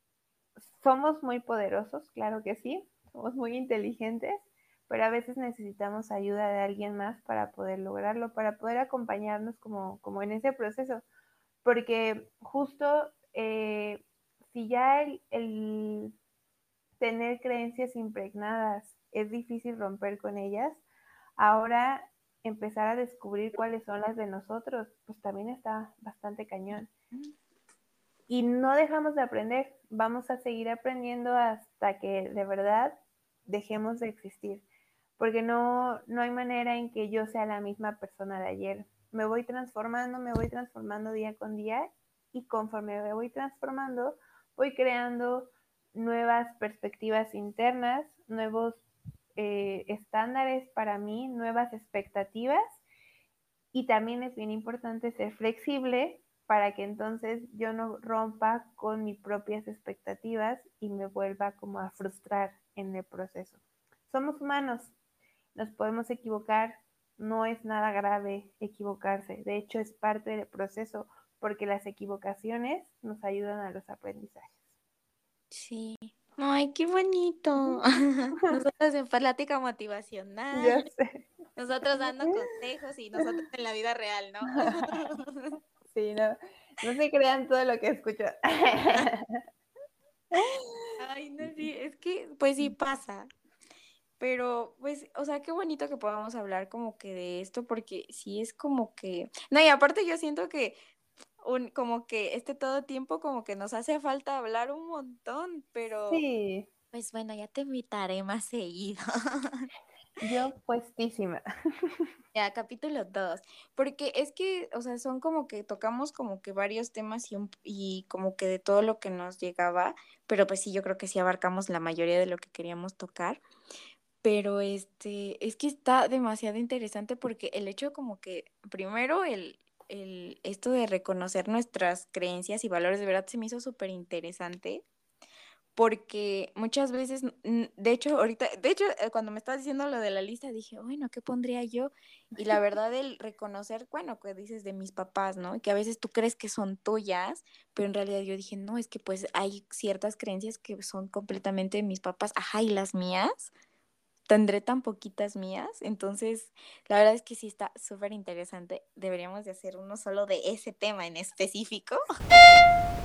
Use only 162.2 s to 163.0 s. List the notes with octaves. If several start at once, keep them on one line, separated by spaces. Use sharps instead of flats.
F5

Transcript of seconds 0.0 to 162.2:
somos muy poderosos, claro que sí, somos muy inteligentes, pero a veces necesitamos ayuda de alguien más para poder lograrlo, para poder acompañarnos como, como en ese proceso, porque justo eh, si ya el, tener creencias impregnadas es difícil romper con ellas, ahora empezar a descubrir cuáles son las de nosotros, pues también está bastante cañón. Y no dejamos de aprender, vamos a seguir aprendiendo hasta que de verdad dejemos de existir, porque no, no hay manera en que yo sea la misma persona de ayer. Me voy transformando, me voy transformando día con día y conforme me voy transformando, voy creando nuevas perspectivas internas, nuevos eh, estándares para mí, nuevas expectativas y también es bien importante ser flexible para que entonces yo no rompa con mis propias expectativas y me vuelva como a frustrar en el proceso. Somos humanos, nos podemos equivocar, no es nada grave equivocarse, de hecho es parte del proceso porque las equivocaciones nos ayudan a los aprendizajes. Sí. Ay, qué bonito. Nosotros en plática motivacional. Nosotros dando consejos y nosotros en la vida real, ¿no? Sí, no, no se crean todo lo que escucho. Ay, no, sí, es que, pues sí pasa. Pero, pues, o sea, qué bonito que podamos hablar como que de esto, porque sí es como que. No, y aparte yo siento que un, como que este todo tiempo como que nos hace falta hablar un montón, pero sí. pues bueno, ya te invitaré más seguido. Yo puestísima. Ya, capítulo 2, porque es que, o sea, son como que tocamos como que varios temas y, y como que de todo lo que nos llegaba, pero pues sí, yo creo que sí abarcamos la mayoría de lo que queríamos tocar, pero este, es que está demasiado interesante porque el hecho como que, primero, el, el, esto de reconocer nuestras creencias y valores, de verdad se me hizo súper interesante porque muchas veces, de hecho, ahorita, de hecho, eh, cuando me estabas diciendo lo de la lista, dije, bueno, ¿qué pondría yo? Y la verdad, el reconocer, bueno, que dices de mis papás, ¿no? Que a veces tú crees que son tuyas, pero en realidad yo dije, no, es que pues hay ciertas creencias que son completamente de mis papás, ajá, y las mías, tendré tan poquitas mías, entonces la verdad es que sí está súper interesante, deberíamos de hacer uno solo de ese tema en específico.